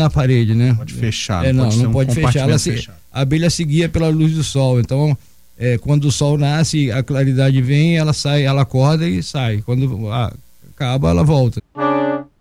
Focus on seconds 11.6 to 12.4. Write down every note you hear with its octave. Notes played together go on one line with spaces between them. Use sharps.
C#3 D4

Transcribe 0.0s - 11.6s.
da parede, né? Pode fechar. É, não, não, não pode fechar. Ela se, a abelha seguia pela luz do sol, então é, quando o sol nasce, a claridade vem, ela sai, ela acorda e sai. Quando a, acaba, ela volta.